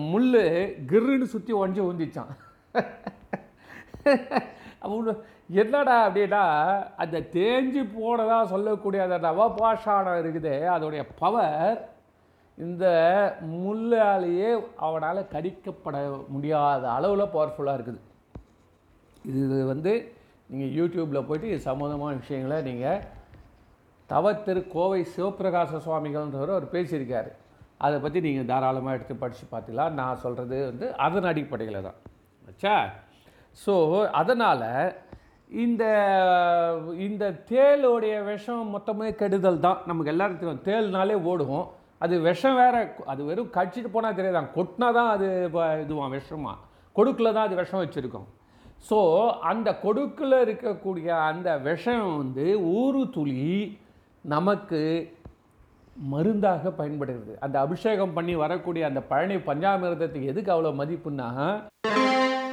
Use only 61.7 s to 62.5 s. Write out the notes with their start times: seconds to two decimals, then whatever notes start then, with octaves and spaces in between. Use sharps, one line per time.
61.84 A3
61.90 G#3
61.96 C4